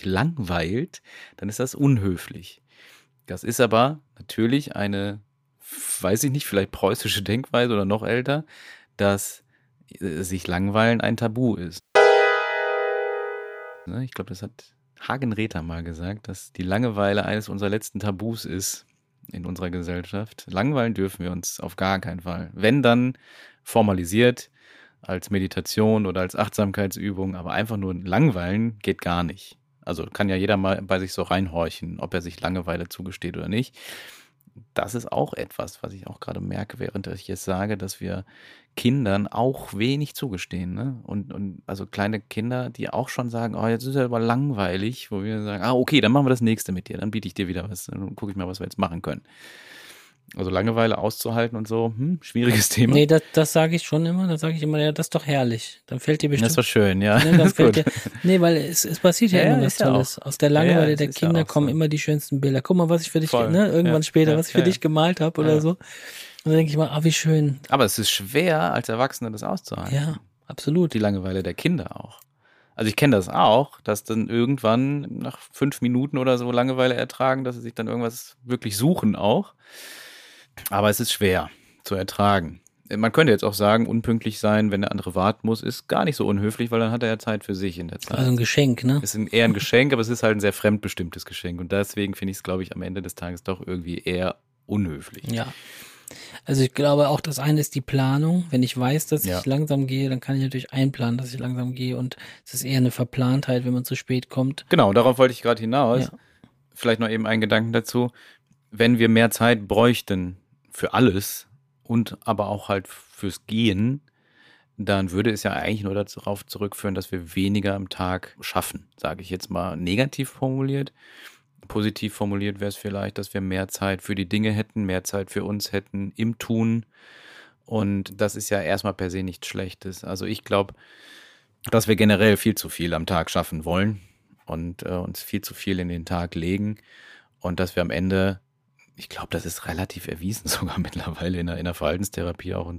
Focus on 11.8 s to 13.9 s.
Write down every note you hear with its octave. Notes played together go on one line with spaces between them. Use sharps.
G#4 A#4 B4 D#5 E5 G5